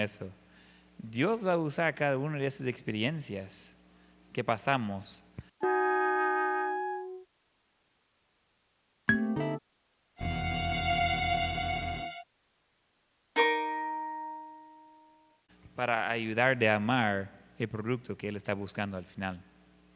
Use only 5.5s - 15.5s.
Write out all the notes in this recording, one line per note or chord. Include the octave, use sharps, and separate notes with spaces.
D#4 F#4 G#5
A3 A#3 C4 G4 G#6
D3 D#4 A4 E5
F1 E2 F5 F#5
D#4 A#4 D6